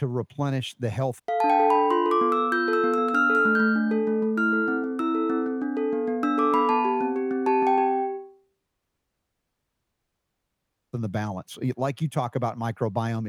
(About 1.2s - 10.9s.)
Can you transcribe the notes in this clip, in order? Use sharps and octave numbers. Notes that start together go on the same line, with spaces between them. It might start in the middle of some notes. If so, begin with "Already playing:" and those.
A4 F5
D4 A5
G5
A4
B5
D4
F4 C6
A4
D6
B3
E6
B3
F4 G6
A4
E6
B3
E6
B3
E6
D4 F6
A4
F6
A3
A3 G6
D4
A4
A3
A3
E4 F6
A4
C4
C4
E4 E6
A4
C4
C4
D4
A4
B3
B3
D4 E6
A4 D6
B3 B5
B3 A5
G4
C4
G4
C4
G4 A5
C4 G5
G4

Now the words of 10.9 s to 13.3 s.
and the balance? Like you talk about microbiome